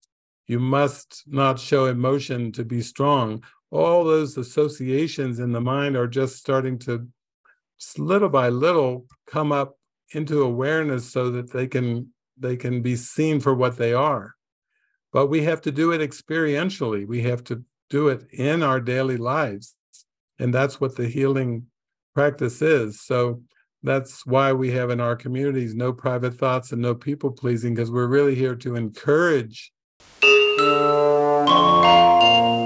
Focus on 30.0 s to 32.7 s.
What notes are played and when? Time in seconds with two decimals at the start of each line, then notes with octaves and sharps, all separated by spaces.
30.22 G#4 E7
30.59 D3 E6
31.47 F2 C6 C#6
31.83 F5 A#5
32.21 A#2 F7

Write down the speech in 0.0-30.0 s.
you must not show emotion to be strong. All those associations in the mind are just starting to, little by little, come up into awareness so that they can they can be seen for what they are. But we have to do it experientially. We have to do it in our daily lives. And that's what the healing practice is. So that's why we have in our communities no private thoughts and no people pleasing, because we're really here to encourage